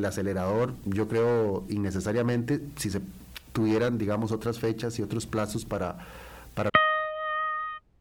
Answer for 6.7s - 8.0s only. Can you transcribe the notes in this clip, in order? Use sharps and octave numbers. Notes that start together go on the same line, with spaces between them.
D#5